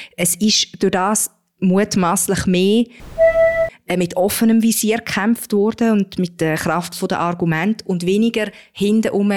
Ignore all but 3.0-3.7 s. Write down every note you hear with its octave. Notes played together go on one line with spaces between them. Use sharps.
E5